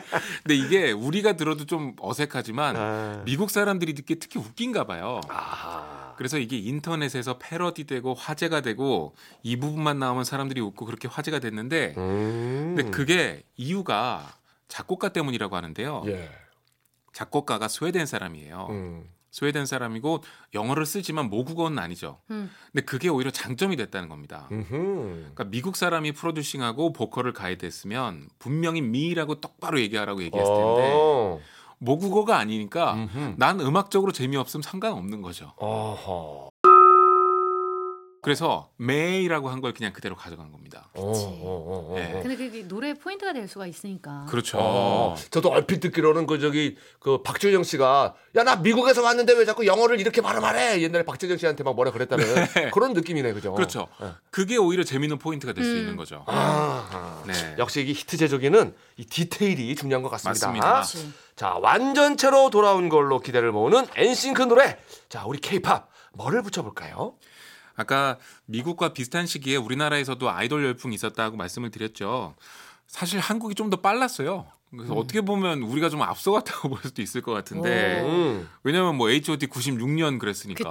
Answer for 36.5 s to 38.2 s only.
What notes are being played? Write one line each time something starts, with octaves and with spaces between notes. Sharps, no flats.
F#4 D#6 E6